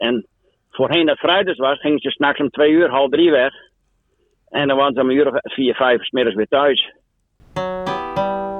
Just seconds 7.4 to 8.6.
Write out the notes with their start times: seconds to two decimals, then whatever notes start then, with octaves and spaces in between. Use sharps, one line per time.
7.56 F#3
7.86 B3 E4 G4
8.16 G3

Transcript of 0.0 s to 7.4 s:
En voorheen dat vrijdags was, gingen ze s'nachts om twee uur, half drie weg. En dan waren ze om een uur of vier, vijf smiddags weer thuis.